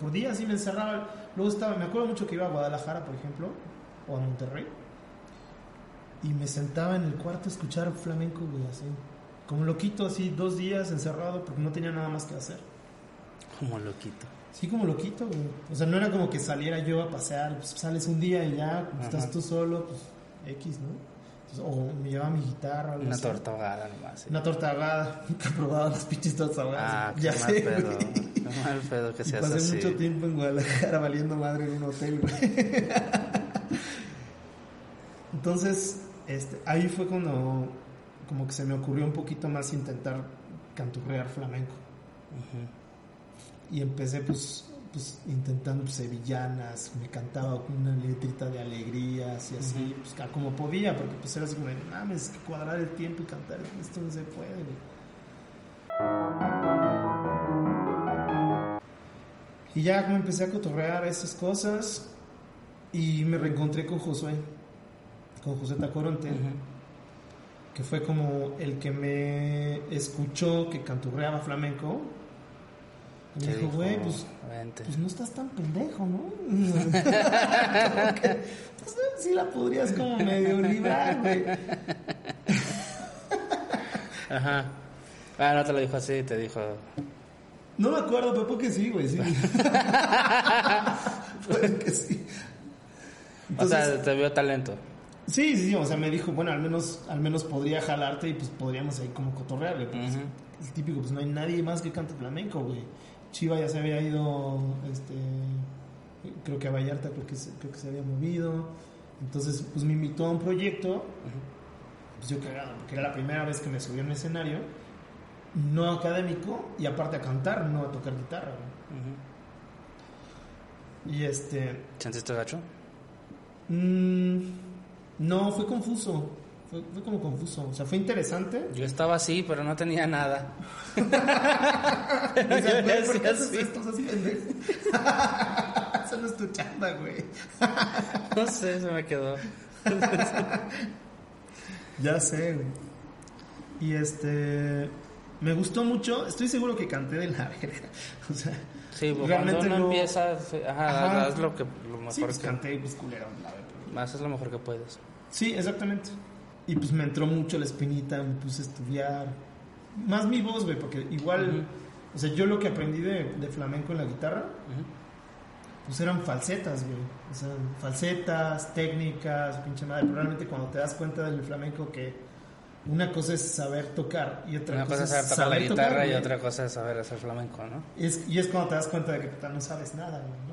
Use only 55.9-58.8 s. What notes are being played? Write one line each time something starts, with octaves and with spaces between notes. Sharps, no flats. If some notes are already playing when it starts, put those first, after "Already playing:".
Already playing: E5
G#2
E3
F#2 F#5
C#3 E3 E5
A2 D#5
E3 B4
E2 B4
D#3
F#2
E3 G#4
E2 F#5
D#3 G#5
G#2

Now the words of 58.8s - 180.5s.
Y ya como empecé a cotorrear esas cosas y me reencontré con Josué, con José Tacoronte, que fue como el que me escuchó que canturreaba flamenco. Y me dijo, güey, pues pues no estás tan pendejo, ¿no? Que, pues sí la podrías como medio librar, güey. Ajá. Ah, no te lo dijo así, te dijo. No me acuerdo, pero porque sí, güey, sí. Puede que sí. o sea, Entonces, te vio talento. sí, sí, sí, o sea, me dijo, bueno, al menos, al menos podría jalarte y pues podríamos ahí como cotorrear, güey. pues, típico, pues no hay nadie más que cante flamenco, güey. Chiva ya se había ido, este, creo que a Vallarta creo que se, creo que se había movido. Entonces, pues me invitó a un proyecto pues yo cagado, porque era la primera vez que me subí a un escenario, no académico, y aparte a cantar, no a tocar guitarra. güey. Y este. ¿Sentiste gacho? mm, no, fue confuso. Fue, fue como confuso. O sea, fue interesante. Yo estaba así, pero no tenía nada. O sea, Yo güey, le ¿por qué haces esto? Eso no es tu chamba, güey. No sé, se me quedó. Ya sé, güey. Y este. Me gustó mucho. Estoy seguro que canté de la verga. O sea. Sí, pues realmente cuando uno no- empieza, ajá, Ajá. haz lo que lo mejor Sí, pues que canté pues culero, la verdad. haces lo mejor que puedes. Sí, exactamente. Y pues me entró mucho la espinita, me puse a estudiar. Más mi voz, güey, porque igual, Ujú. o sea, yo lo que aprendí de, de flamenco en la guitarra, Ujú. pues eran falsetas, güey. O sea, falsetas, técnicas, pinche madre. Pero realmente cuando te das cuenta del flamenco que una cosa es saber tocar y otra Una cosa es saber tocar la guitarra y otra cosa es saber hacer flamenco, ¿no? Y es, y es cuando te das cuenta de que puta, no sabes nada, güey,